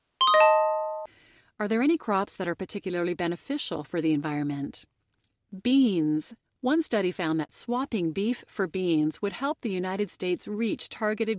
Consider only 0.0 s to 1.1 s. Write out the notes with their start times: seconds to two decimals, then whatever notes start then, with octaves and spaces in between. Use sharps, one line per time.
0.21 C6
0.27 D#6
0.34 D#5
0.40 A5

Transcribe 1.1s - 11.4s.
Are there any crops that are particularly beneficial for the environment? Beans. One study found that swapping beef for beans would help the United States reach targeted